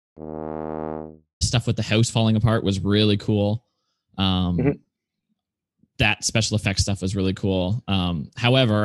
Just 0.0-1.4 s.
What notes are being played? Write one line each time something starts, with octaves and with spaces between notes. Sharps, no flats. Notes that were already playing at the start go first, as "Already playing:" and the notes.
D#2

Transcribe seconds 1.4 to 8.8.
stuff with the house falling apart was really cool. Um, Mhm. That special effects stuff was really cool. Um, however,